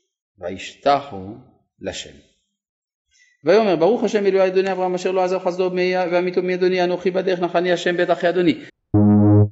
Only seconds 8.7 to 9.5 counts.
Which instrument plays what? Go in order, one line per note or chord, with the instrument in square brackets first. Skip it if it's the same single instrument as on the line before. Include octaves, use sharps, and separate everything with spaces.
[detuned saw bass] G#2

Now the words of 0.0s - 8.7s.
וישתחו לשם. ויאמר ברוך השם אלוהי אדוני אברהם אשר לא עזר חסדו ועמיתו מאדוני אנוכי בדרך נחני השם בית אחי אדוני